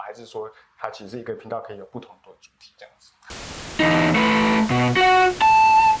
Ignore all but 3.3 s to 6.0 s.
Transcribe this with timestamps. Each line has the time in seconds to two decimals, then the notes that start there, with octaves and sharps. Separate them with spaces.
3.80 E2 D#4
4.15 A3 B4
4.70 B2
4.96 F#4 F#5
5.42 A5